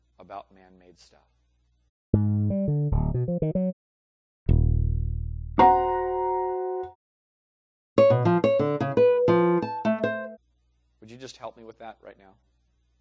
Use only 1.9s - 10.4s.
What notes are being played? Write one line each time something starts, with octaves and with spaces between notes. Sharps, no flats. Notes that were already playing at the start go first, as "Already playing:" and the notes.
G#2
G3
D3
D1
B2
F3
D#3
F#3
D#1
F#4 C5 F#5 A#5
C#5
B2
F3
C#5
D3
C#3
B4
F3
A5
A3
C5